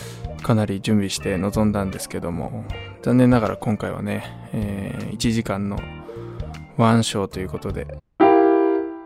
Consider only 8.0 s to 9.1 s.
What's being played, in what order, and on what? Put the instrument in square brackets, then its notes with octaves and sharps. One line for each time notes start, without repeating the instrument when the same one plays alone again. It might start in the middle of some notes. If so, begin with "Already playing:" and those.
[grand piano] E4 G4 A#4 F5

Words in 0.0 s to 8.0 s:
かなり準備して臨んだんですけども、残念ながら今回はね、えー1時間の ワンショーということで、